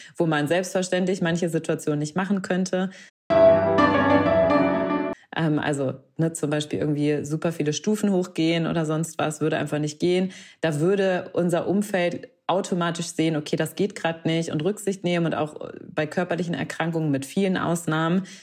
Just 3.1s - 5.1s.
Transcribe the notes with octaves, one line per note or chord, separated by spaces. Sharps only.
G2 E4 E5
E3
G3
G2 D4 D5
G2 C#4 C#5
E3 D4 D5
F#2 E4 E5
C#3
D4 D5
F#3
A3 E4
D4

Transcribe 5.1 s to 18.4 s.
Ähm, also ne, zum Beispiel irgendwie super viele Stufen hochgehen oder sonst was, würde einfach nicht gehen. Da würde unser Umfeld automatisch sehen, okay, das geht gerade nicht und Rücksicht nehmen und auch bei körperlichen Erkrankungen mit vielen Ausnahmen